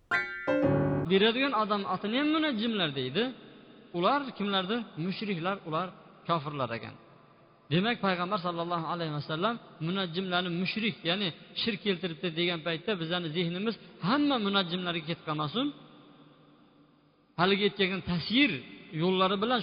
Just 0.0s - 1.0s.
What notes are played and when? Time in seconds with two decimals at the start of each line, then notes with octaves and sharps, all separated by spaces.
0.11 F6 G6 A6 B6 C#7
0.47 D4 C5
0.62 D1 G1 C#4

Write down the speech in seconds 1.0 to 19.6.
beradigan odam otini ham munajjimlar deydi. Ular kimlardir mushriklar ular kofirlar ekan. Demak payg'ambar sollallohu alayhi vasallam munajjimlarni mushrik ya'ni shirk keltiribdi degan paytda bizani zehnimiz hamma munajjimlarga ketib qolmasin haligi aytgan tasir yo'llari bilan